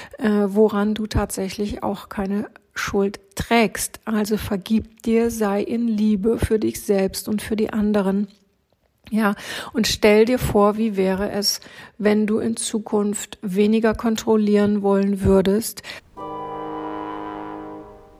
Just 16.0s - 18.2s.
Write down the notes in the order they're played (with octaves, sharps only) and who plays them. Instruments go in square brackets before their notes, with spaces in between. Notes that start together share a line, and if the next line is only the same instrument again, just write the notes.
[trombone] G#2 [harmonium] D#3 [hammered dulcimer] G4 B4 D5 [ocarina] B5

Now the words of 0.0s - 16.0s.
äh, woran du tatsächlich auch keine Schuld trägst. Also vergib dir, sei in Liebe für dich selbst und für die anderen. Ja, und stell dir vor, wie wäre es, wenn du in Zukunft weniger kontrollieren wollen würdest?